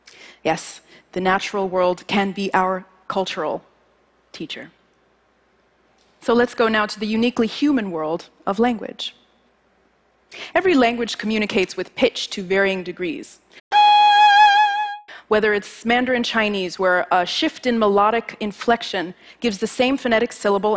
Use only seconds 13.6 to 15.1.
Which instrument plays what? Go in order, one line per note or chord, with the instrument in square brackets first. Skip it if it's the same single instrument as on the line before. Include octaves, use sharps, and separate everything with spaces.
[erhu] G#5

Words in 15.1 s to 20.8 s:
Whether it's Mandarin Chinese, where a shift in melodic inflection gives the same phonetic syllable